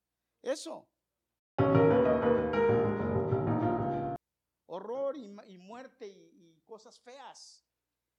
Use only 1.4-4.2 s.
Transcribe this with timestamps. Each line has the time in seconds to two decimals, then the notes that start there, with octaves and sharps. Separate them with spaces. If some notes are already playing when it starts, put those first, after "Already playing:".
1.58 B1 C#4
1.75 B1 A#4
1.90 D#2 B4
2.05 D#2 D#5
2.22 D#2 B4
2.37 D#2
2.53 G#3 A#4
2.69 A#1
2.84 G#3
2.99 F#1
3.15 B1
3.32 B1
3.47 A#1 D#4
3.62 A#1 F4
3.78 C#2